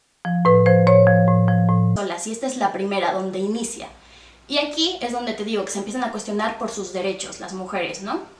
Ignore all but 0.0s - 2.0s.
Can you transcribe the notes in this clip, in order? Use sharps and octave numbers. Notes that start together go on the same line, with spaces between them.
F3
A2 B4
F3 C5
A2 C#5
F3
A2
F3
A2